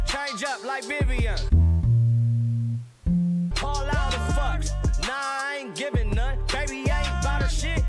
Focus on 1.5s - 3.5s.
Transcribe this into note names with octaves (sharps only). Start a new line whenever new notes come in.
E2
A#2
F3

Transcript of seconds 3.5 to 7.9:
All out of fucks. Nah, I ain't giving none. Baby ain't about her shit.